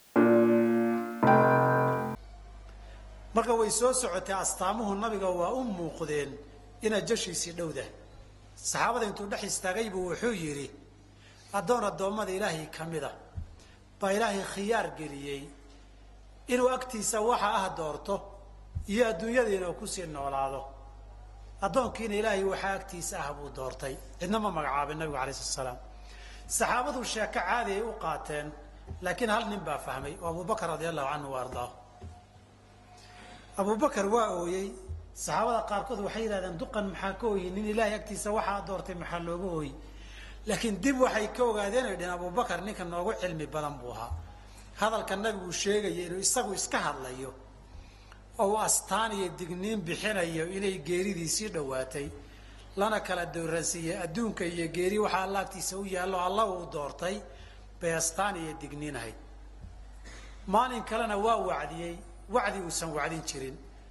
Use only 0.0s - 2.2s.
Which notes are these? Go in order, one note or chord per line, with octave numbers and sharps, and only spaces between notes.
A#2 D4
F1 G5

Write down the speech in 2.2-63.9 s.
Marka way soo socotay astaamuhu nabiga waa u muuqdeen inaad jashiisii dhowdah saxaabada intuu dhex istaagay buu wuxuu yidhi addoon addoommada ilaahay ka mida baa ilaahay khiyaar geliyey inuu agtiisa waxa ah doorto iyo adduunyadiina uu ku sii noolaado. Addoonkiina ilaahay waxaa agtiisa ah buu doortay. Cidna ma nabigu alay slat slaam saxaabadu sheeko caadi ay u qaateen laakiin hal nin baa fahmay oo abubakar radia allahu canhu wa ardaahu abubakar waa ooyey saxaabada qaarkood waxay yidhahdeen duqan maxaa ka ooyi nin ilaahay agtiisa waxaa doortay maxaa looga ooyi laakiin dib waxay ka ogaadeen ay dheheen abubakar ninka noogu cilmi badan buu ahaa hadalka nabigu sheegaya inuu isagu iska hadlayo oo uu astaan iyo digniin bixinayo inay geeridiisii dhowaatay. Lana kala dooransiiyey adduunka iyo geeri waxaa alla agtiisa u yaallo alla uu doortay bay astaan iyo digniin ahayd. Maalin kalena waa wacdiyey wacdi uusan wacdin jirin